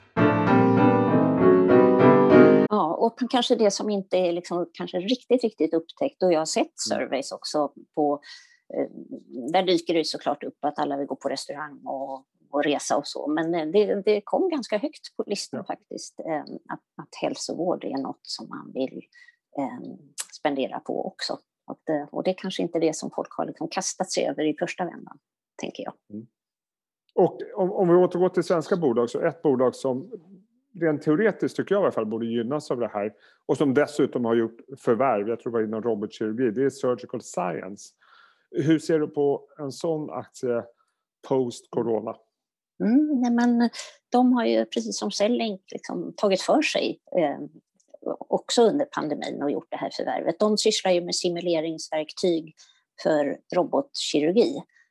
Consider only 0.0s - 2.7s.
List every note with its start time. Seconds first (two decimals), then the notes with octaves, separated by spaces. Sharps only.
0.16 A2 F3 A3 D4
0.46 A#2 G3 C4
0.77 A#2 G3 B3 D4
1.07 E3 A3 C4 D#4
1.37 F#3 A3 C#4 F#4
1.68 G3 C4 D#4 F#4 B4
1.99 D3 G3 B3 E4 G4
2.30 D#3 G#3 C4 D#4 F#4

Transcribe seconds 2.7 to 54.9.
Ja, och kanske det som inte är liksom, kanske riktigt, riktigt upptäckt, och jag har sett mm. surveys också på eh, där dyker det såklart upp att alla vill gå på restaurang och, och resa och så, men eh, det, det kom ganska högt på listan ja. faktiskt, att, att hälsovård är något som man vill spendera på också. Att, eh, och det är kanske inte det som folk har liksom kastat sig över i första vändan, tänker jag. Mm. Och om, om vi återgår till svenska bolag, så ett bolag som rent teoretiskt tycker jag i alla fall borde gynnas av det här och som dessutom har gjort förvärv, jag tror det var inom robotkirurgi, det är Surgical Science. Hur ser du på en sån aktie post-corona? Mm, nej men, de har ju precis som Cellink liksom tagit för sig eh, också under pandemin och gjort det här förvärvet. De sysslar ju med simuleringsverktyg för robotkirurgi.